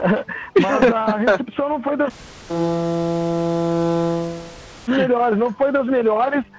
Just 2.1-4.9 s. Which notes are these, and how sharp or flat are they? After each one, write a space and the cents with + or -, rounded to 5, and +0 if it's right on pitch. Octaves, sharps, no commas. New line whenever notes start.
E3 +35